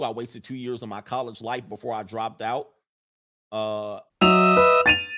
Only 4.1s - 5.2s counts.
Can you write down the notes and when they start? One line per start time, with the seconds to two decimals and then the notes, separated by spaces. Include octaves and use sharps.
4.21 F#3 D#5 E5 E6 F7
4.57 B4
4.86 A6 D#7 F7